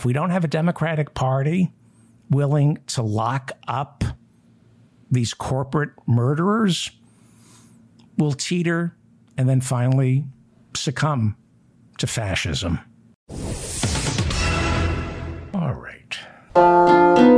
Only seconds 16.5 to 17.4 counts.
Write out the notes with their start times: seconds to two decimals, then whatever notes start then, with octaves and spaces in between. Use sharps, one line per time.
16.55 F3 A3
16.87 D4 F4
17.16 B3 D#4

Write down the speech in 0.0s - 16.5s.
we don't have a Democratic Party willing to lock up these corporate murderers, we'll teeter and then finally succumb to fascism. All right.